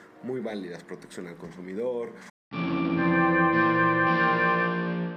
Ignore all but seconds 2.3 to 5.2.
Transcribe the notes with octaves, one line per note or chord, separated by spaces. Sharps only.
F2 C#3 E3 D6
F2 C5 D5 G5
A#2
F3 A#3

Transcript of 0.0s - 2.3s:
muy válidas, protección al consumidor,